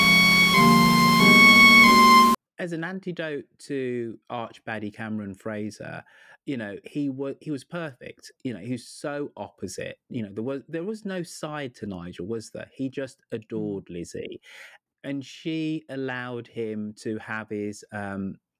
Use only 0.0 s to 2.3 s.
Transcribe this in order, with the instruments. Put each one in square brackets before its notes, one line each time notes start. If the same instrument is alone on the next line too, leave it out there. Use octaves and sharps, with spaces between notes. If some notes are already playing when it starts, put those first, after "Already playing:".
Already playing: [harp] C3 F3 G#3 [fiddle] C#6
[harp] G2 D3 F3 A#3 [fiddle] C6
[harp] B2 G3 A#3 D#4 G#4 [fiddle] C#6
[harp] G#3 C#4 F#4 [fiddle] C6